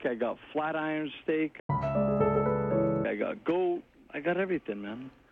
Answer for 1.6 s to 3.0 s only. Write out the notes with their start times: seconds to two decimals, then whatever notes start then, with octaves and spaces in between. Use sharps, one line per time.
1.69 C#2 B5
1.83 E5
1.95 G#3 D5
2.08 G#4
2.20 C#2 A4
2.36 A4
2.46 G#3 B4
2.71 E3 C#5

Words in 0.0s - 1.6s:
I got flat iron steak.